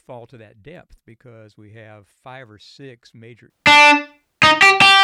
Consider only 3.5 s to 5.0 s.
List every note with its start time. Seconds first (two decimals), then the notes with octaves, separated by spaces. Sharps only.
3.67 D4
4.43 D#4
4.62 G4
4.82 G4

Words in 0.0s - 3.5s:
fall to that depth because we have five or six major